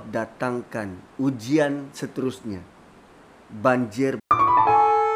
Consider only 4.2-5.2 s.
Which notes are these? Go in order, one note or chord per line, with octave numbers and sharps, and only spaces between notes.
D6
C#6
B5
A5
A4 G#5